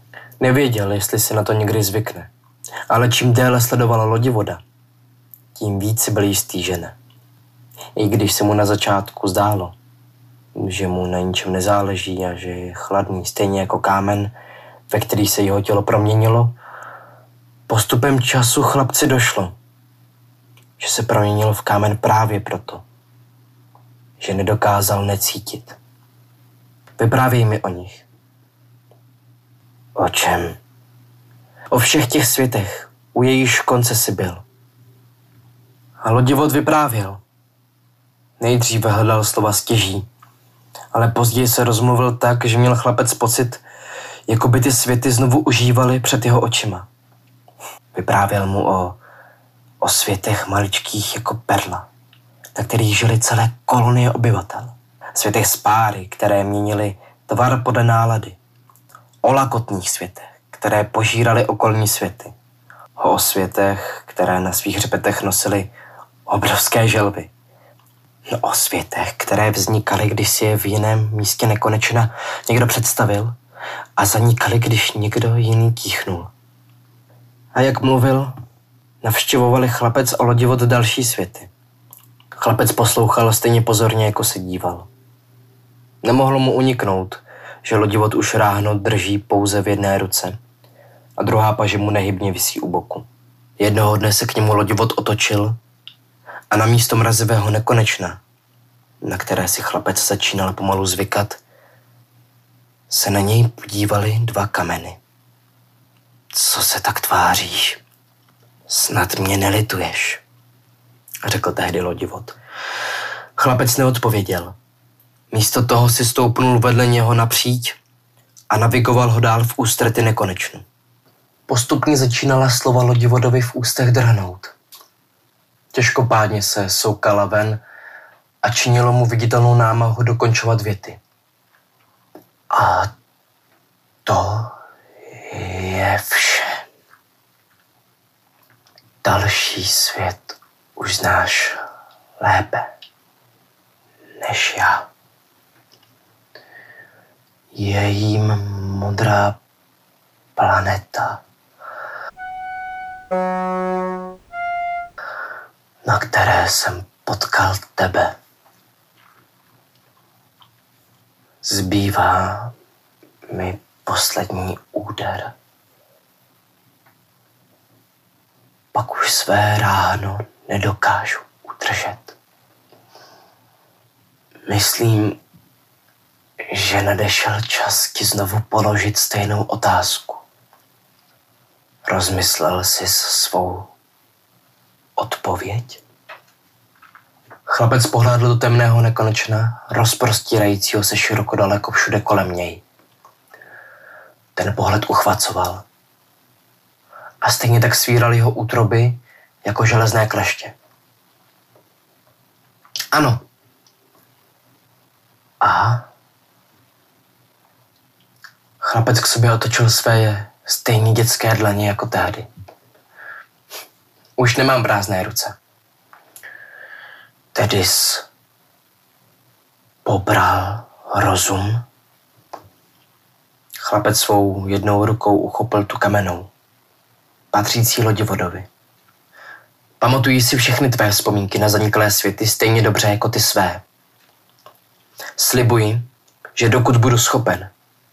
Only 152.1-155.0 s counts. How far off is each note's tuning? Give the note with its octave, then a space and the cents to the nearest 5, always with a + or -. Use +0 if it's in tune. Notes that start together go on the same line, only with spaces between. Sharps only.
F#5 +15
F#3 -5
F5 +0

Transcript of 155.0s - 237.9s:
na které jsem potkal tebe. Zbývá mi poslední úder. Pak už své ráno nedokážu udržet. Myslím, že nadešel čas ti znovu položit stejnou otázku. Rozmyslel jsi svou odpověď? Chlapec pohlédl do temného nekonečna, rozprostírajícího se široko daleko všude kolem něj. Ten pohled uchvacoval. A stejně tak svíral jeho útroby jako železné kleště. Ano. A Chlapec k sobě otočil své Stejný dětské dlaně jako tehdy. Už nemám prázdné ruce. Tedy pobral rozum? Chlapec svou jednou rukou uchopil tu kamenou, patřící lodivodovi. Pamatují si všechny tvé vzpomínky na zaniklé světy stejně dobře jako ty své. Slibuji, že dokud budu schopen,